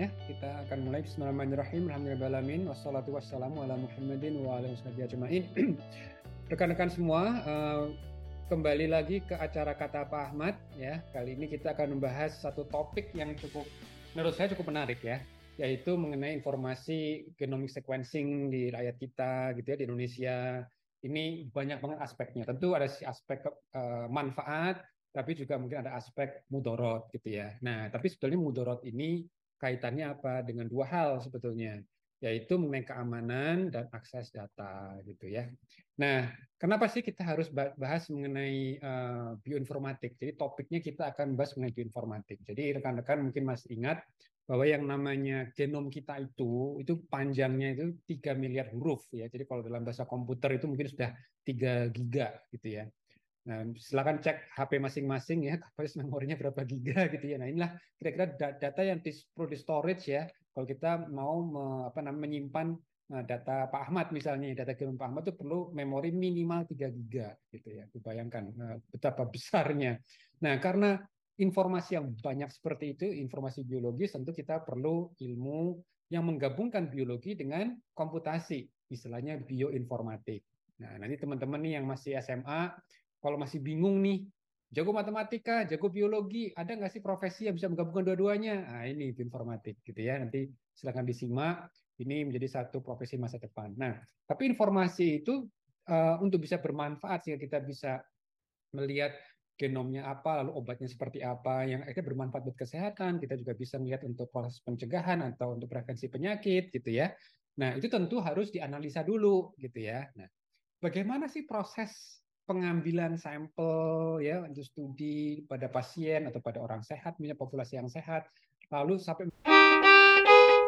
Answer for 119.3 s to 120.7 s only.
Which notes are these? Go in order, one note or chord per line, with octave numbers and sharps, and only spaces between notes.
D#4 G4
G4
G#4 B4